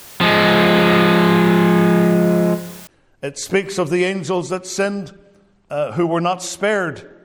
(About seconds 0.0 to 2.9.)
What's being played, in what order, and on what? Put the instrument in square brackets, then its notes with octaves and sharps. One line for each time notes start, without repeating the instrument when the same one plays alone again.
[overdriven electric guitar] F3 G#3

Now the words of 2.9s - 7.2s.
It speaks of the angels that sinned uh, who were not spared